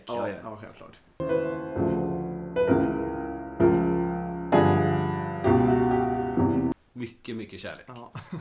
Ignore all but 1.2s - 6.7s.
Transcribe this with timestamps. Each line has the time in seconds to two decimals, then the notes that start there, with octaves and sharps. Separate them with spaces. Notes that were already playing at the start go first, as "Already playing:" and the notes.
Already playing: D#2 C#3 E3 C5
1.29 B4
1.76 D2 C#3 F3
2.56 B4
2.67 C#2 C#3 E3 A#4
3.60 C#2 C#3 F3 A#4
4.52 G2 D3 F3 G#4
5.44 C#2 B2 G4
5.68 F#4
5.91 G4
6.37 E2 C3 E3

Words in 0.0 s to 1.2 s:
ja, ja. ja självklart.